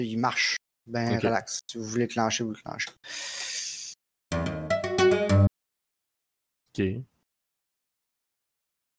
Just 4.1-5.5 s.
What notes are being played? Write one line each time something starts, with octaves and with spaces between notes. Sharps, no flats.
E2
D#2
E5
F#4
F#4
G#3
G2